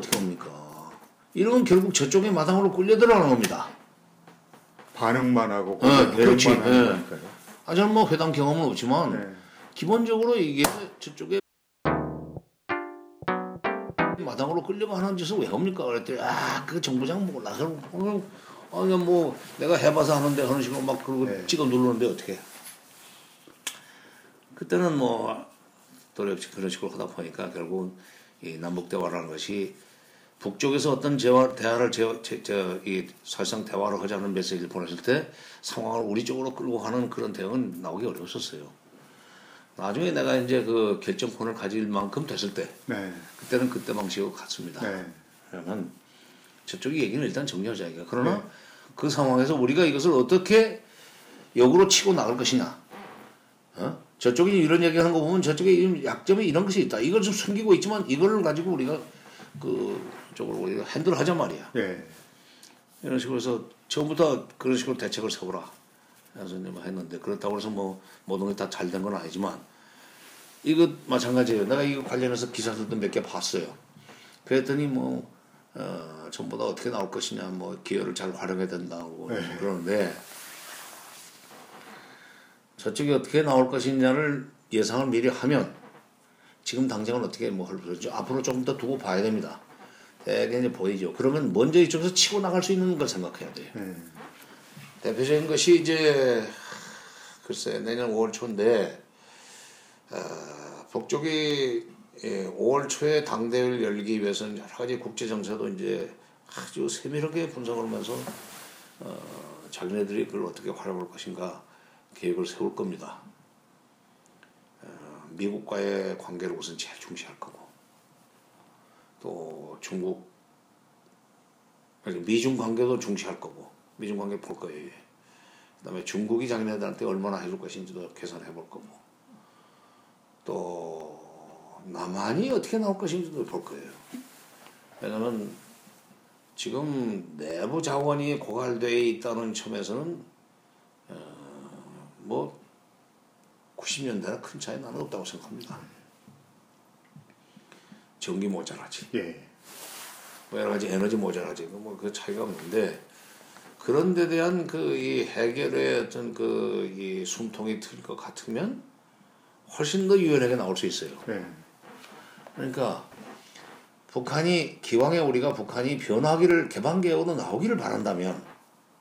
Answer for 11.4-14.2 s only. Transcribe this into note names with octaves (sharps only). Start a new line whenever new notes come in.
D#2 C#3 F3 A3 B3 C4
D4 F4 G4
F#3 B3 D4
G3 A3 A#3 C4 D4 G4
E3 F3 G3 B3 D4 D#4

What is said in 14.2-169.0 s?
마당으로 끌려가 하는 짓을 왜 합니까? 그랬더니 아, 그 정부장 몰라. 그럼 그럼 아, 그냥 뭐 내가 해봐서 하는데 하는 식으로 막 그러고 네. 찍어 누르는데 어떻게? 그때는 뭐 도력 그런 식으로 하다 보니까 결국은 이 남북 대화라는 것이 북쪽에서 어떤 대화, 대화를 제, 제, 저, 이 사실상 대화를 하자는 메시지를 보냈을 때 상황을 우리 쪽으로 끌고 가는 그런 대응은 나오기 어려웠었어요. 나중에 내가 이제 그 결정권을 가질 만큼 됐을 때 네. 그때는 그때 방식으로 갔습니다. 네. 그러면 저쪽이 얘기는 일단 정리하자 이게. 그러나 네. 그 상황에서 우리가 이것을 어떻게 역으로 치고 나갈 것이냐. 어? 저쪽이 이런 얘기 하는 거 보면 저쪽에 약점이 이런 것이 있다. 이걸 좀 숨기고 있지만 이걸 가지고 우리가 그 쪽으로 우리가 핸들하자 말이야. 예. 이런 식으로 해서 처음부터 그런 식으로 대책을 세우라. 뭐 했는데 그렇다고 해서 뭐 모든 게다잘된건 아니지만 이거 마찬가지예요. 내가 이거 관련해서 기사들도 몇개 봤어요. 그랬더니 뭐 어, 전부 다 어떻게 나올 것이냐, 뭐 기회를 잘 활용해야 된다고 네. 그러는데 저쪽이 어떻게 나올 것이냐를 예상을 미리 하면 지금 당장은 어떻게 뭐할수 앞으로 조금 더 두고 봐야 됩니다. 대개 이제 보이죠. 그러면 먼저 이쪽에서 치고 나갈 수 있는 걸 생각해야 돼요. 예. 대표적인 것이 이제 글쎄 내년 5월 초인데 어, 북쪽이 예, 5월 초에 당대회를 열기 위해서는 여러 가지 국제 정세도 이제 아주 세밀하게 분석을 하면서 어, 자기네들이 그걸 어떻게 활용할 것인가 계획을 세울 겁니다. 어, 미국과의 관계를 우선 제일 중시할 거고 또 중국 미중 관계도 중시할 거고 미중 관계 볼 거예요. 그다음에 중국이 자기네들한테 얼마나 해줄 것인지도 계산해 볼 거고 또 남한이 어떻게 나올 것인지도 볼 거예요. 왜냐하면 지금 내부 자원이 고갈되어 있다는 점에서는 어, 뭐 90년대나 큰 차이 나는 없다고 생각합니다. 전기 모자라지. 예. 뭐 여러 가지 에너지 모자라지 뭐그 차이가 없는데 그런 데 대한 그이 해결의 어떤 그이 숨통이 틀것 같으면 훨씬 더 유연하게 나올 수 있어요. 예. 그러니까 북한이 기왕에 우리가 북한이 변화기를 개방 개혁으로 나오기를 바란다면